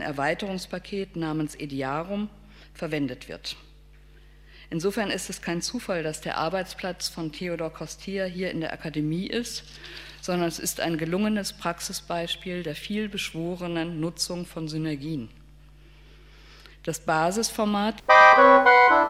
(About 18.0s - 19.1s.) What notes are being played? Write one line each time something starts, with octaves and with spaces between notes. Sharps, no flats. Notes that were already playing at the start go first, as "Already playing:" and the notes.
C5 D#5 G5 B5 D6
C4 B4 C#5
B4 F#5 C6
D4 E4